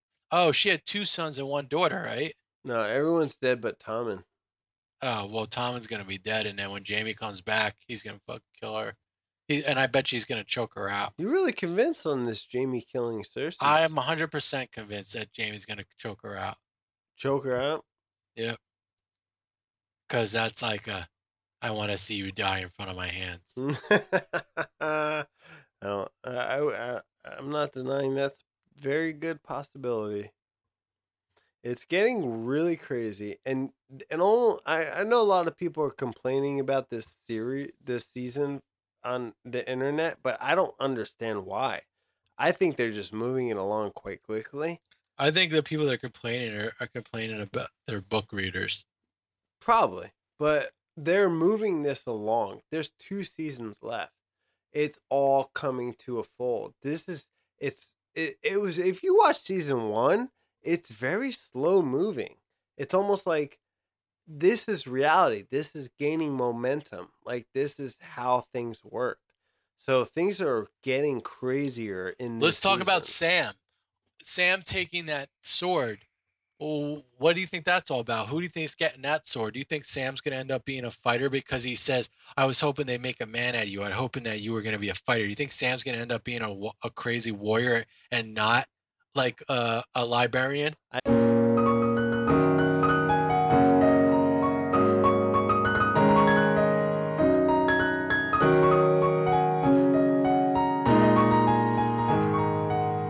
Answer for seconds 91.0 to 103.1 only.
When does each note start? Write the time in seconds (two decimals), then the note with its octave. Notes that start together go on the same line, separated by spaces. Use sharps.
91.06 A#2 A#3 C#4
91.57 D#6
91.66 C#6
91.82 D#6
91.97 F#6
92.12 F#6
92.27 F#2 D#3 F#3 D#6
92.58 F#6
92.83 D#6
92.89 F#6
93.09 G#5
93.30 F#5
93.50 F#2 C#3 A#3 C#4 F#5
93.81 D#5
94.12 A#5
94.42 C#6
94.73 G#2 F#3 A#3 C#4 D#6
95.04 C#6
95.34 C#6
95.49 D#6
95.65 F#6
95.75 F#6
95.80 D#6
95.95 D#3 G#3 C#4 A#5
96.09 A#5
96.16 C#6
96.27 G#6
96.37 F#6
96.56 D#5
97.18 F#2 F#3 D#4 D#5
97.48 A#5
97.68 G#6
97.79 F#6
98.10 G#6
98.33 D#6
98.40 D#3 F#3 C#4 F#6
98.63 C#6
98.71 D#6
99.02 C#6
99.26 F#5
99.32 G#5
99.63 C#3 F#3 C#4 G#5
99.94 D#5
100.25 F#5
100.55 A#5
100.85 A#2 G#3 D#4 A#5
101.02 D#5
101.16 C#6
101.31 A#5
101.47 G#5
101.78 G#5
101.98 A#5
102.08 G#2 D#3 G#3 D#4 G#5
102.33 C#6
102.39 A#5
102.70 F#5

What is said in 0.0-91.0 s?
Oh, she had two sons and one daughter, right? No, everyone's dead but Tommen. Oh well, Tommen's gonna be dead, and then when Jaime comes back, he's gonna fuck kill her. He, and I bet she's gonna choke her out. You really convinced on this Jaime killing Cersei? I am 100% convinced that Jaime's going to choke her out choke her out. Because that's like a, I want to see you die in front of my hands. I don't. I, I, I'm not denying that's a very good possibility. It's getting really crazy, and and all I I know a lot of people are complaining about this series this season on the internet, but I don't understand why. I think they're just moving it along quite quickly. I think the people that are complaining are, are complaining about their book readers. Probably, but they're moving this along. There's two seasons left. It's all coming to a fold. This is it's it, it was if you watch season 1, it's very slow moving. It's almost like this is reality. This is gaining momentum. Like this is how things work. So things are getting crazier in Let's talk about. Sam. Sam taking that sword. What do you think that's all about? Who do you think is getting that sword? Do you think Sam's going to end up being a fighter because he says, I was hoping they make a man out of you. I was hoping that you were going to be a fighter. Do you think Sam's going to end up being a, a crazy warrior and not like a, a librarian? I